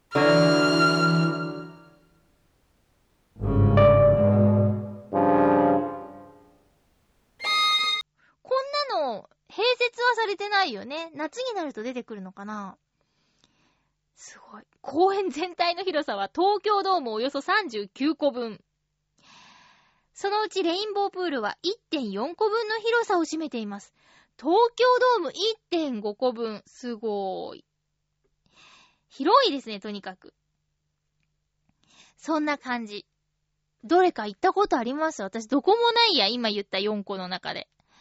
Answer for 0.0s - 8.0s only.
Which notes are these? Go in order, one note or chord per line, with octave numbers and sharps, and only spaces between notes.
D3 E3 F#3 F#4 F6
G1 G#2 C#3
D5
G#2 B2 G#3
G2 C#3 F3
D#6 C7